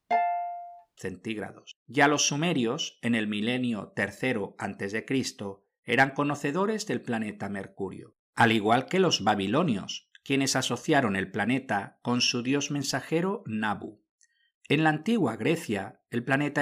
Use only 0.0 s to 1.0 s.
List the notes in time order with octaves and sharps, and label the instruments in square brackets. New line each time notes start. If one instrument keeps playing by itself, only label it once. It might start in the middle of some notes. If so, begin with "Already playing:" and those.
[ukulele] F5 A5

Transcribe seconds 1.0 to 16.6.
centígrados. Ya los sumerios, en el milenio de Cristo, eran conocedores del planeta Mercurio, al igual que los babilonios, quienes asociaron el planeta con su dios mensajero Nabu. En la antigua Grecia, el planeta